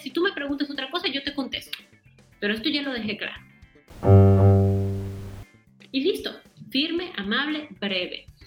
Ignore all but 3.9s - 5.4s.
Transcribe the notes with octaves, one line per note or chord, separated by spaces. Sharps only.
G2